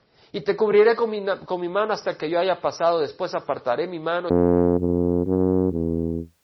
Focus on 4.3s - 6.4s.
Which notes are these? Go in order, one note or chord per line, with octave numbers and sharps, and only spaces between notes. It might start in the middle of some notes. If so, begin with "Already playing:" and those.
Already playing: F2
F2
F#2
E2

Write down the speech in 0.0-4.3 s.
y te cubriré con mi, mano hasta que yo haya pasado, después apartaré mi mano